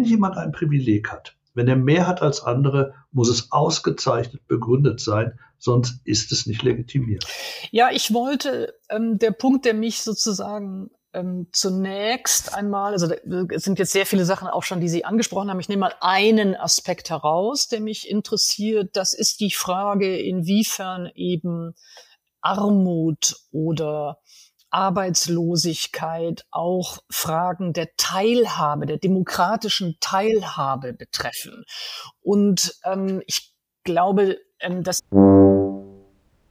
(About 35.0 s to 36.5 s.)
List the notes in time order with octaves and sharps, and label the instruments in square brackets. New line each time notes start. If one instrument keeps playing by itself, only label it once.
[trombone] G2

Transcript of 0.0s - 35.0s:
jemand ein Privileg hat, wenn er mehr hat als andere, muss es ausgezeichnet begründet sein, sonst ist es nicht legitimiert. Ja, ich wollte, ähm, der Punkt, der mich sozusagen ähm, zunächst einmal, also es sind jetzt sehr viele Sachen auch schon, die Sie angesprochen haben. Ich nehme mal einen Aspekt heraus, der mich interessiert. Das ist die Frage, inwiefern eben Armut oder Arbeitslosigkeit auch Fragen der Teilhabe, der demokratischen Teilhabe betreffen. Und ähm, ich glaube, ähm, das